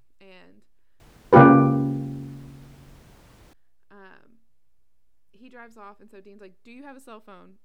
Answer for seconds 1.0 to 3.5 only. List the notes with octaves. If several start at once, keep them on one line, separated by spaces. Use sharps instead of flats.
C#3 A#3 F4 G4 B4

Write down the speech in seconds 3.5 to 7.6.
um, he drives off. And so Dean's like, Do you have a cell phone?